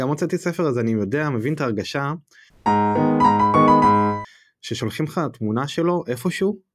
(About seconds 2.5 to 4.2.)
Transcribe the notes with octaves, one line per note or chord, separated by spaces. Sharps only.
G#2 A#5
D#3 G#3 B3
B5
G#2 A#5
B5
D#3 G#3 B3 C#6
B5
G#2 B5